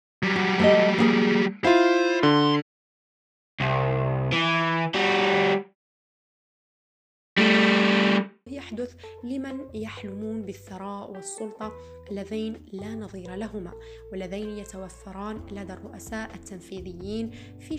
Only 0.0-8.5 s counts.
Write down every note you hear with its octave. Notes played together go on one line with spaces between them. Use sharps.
F#3 G3
F#4
A3 G4 D#5
A#3 G#4 A#4
E4 F4 C5 F5
D3 C6
C2
E3
G3 F#4
G3 A3